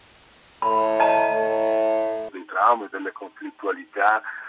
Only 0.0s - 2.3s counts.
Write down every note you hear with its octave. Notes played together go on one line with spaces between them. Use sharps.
A2 B5
D#5 A5 A#5
A2